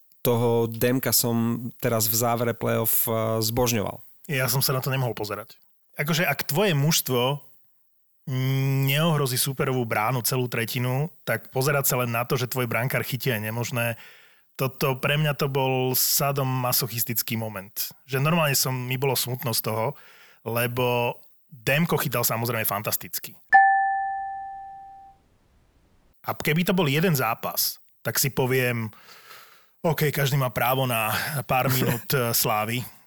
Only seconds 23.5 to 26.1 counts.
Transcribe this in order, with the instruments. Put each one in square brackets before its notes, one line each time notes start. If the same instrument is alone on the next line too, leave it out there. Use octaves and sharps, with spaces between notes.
[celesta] G5 A6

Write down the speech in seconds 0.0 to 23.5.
toho Demka som teraz v závere playoff zbožňoval. Ja som sa na to nemohol pozerať. Akože ak tvoje mužstvo neohrozí superovú bránu celú tretinu, tak pozerať sa len na to, že tvoj brankár chytí je nemožné. Toto pre mňa to bol sadom masochistický moment. Že normálne som, mi bolo smutno z toho, lebo Demko chytal samozrejme fantasticky.